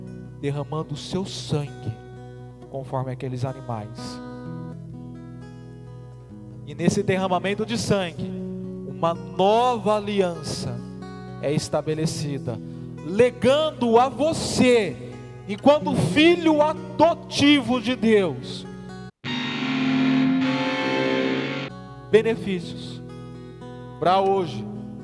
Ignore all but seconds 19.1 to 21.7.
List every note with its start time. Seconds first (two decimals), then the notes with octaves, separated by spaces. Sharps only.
19.25 D2 B2 A#5
19.58 C4 F4
20.41 C#3 F#4 A4 C5
20.81 C2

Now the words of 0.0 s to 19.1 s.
derramando o seu sangue conforme aqueles animais. E nesse derramamento de sangue, uma nova aliança é estabelecida, legando a você, enquanto filho adotivo de Deus,